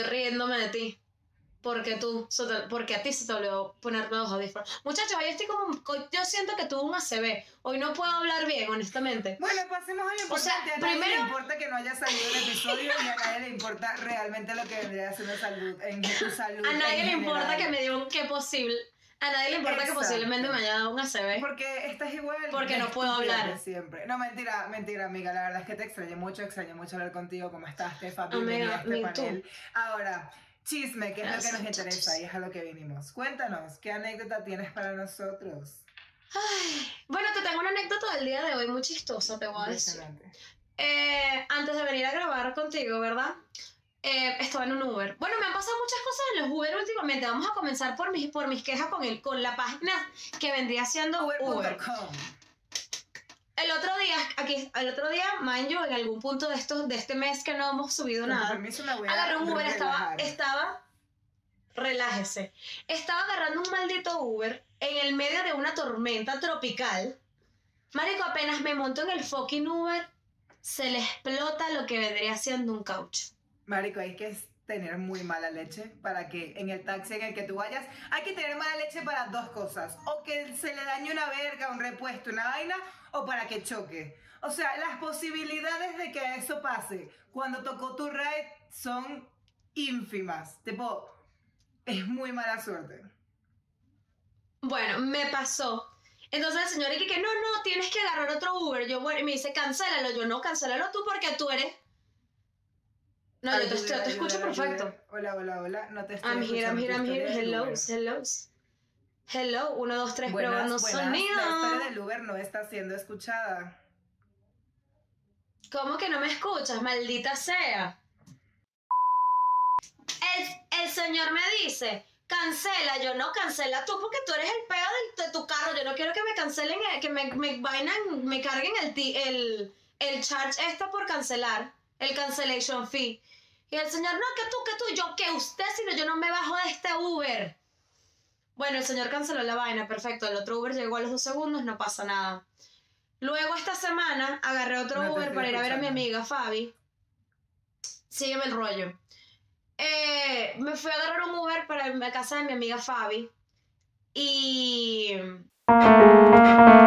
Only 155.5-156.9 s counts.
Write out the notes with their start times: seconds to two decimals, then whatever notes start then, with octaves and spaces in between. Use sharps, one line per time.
155.68 A#3
155.85 A3
156.00 G#3
156.33 A#3
156.58 A#3
156.67 A3